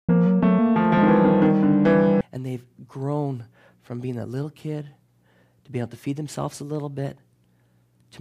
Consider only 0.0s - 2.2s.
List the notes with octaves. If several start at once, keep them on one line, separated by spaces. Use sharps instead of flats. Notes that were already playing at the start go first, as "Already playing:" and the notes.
F3 A#3
F#3
F#3 A3
A#3
F3 A3
F3
G#3
D#3
E3
G3
D#3
D#3
D3
E3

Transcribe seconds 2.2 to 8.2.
and they've grown from being a little kid to be able to feed themselves a little bit to